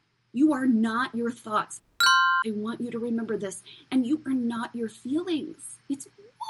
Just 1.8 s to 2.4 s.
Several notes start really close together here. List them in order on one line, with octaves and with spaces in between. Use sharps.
F6 G6 C6